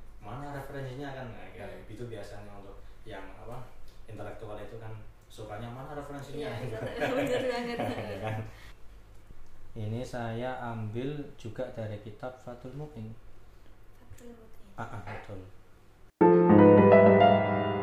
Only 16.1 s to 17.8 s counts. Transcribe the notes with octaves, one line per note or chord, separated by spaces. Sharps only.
F3 A4
G#2
B4
G3 B4
E5
G3 E5
F5